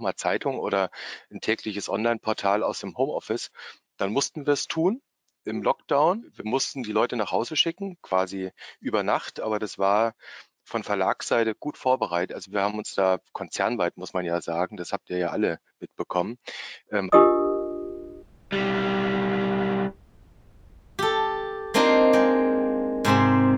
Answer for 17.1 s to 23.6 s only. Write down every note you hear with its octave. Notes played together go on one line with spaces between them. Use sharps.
D4 F4 G4 A#4 D#5 D#6
B1 G3
G4 A4
A#3 C4 D4 D#4 F4 A#4
G#3 G5
G#2 C3 C4 G#4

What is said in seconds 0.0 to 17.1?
mal Zeitung oder ein tägliches Online-Portal aus dem Homeoffice. Dann mussten wir es tun im Lockdown. Wir mussten die Leute nach Hause schicken, quasi über Nacht, aber das war von Verlagsseite gut vorbereitet. Also wir haben uns da konzernweit, muss man ja sagen, das habt ihr ja alle mitbekommen, ähm,